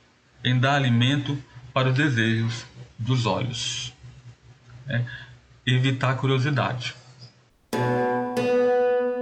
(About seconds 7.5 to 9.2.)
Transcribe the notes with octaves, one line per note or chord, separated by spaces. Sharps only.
B2
B3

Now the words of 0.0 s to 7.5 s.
em dar alimento para os desejos dos olhos. É, evitar curiosidade.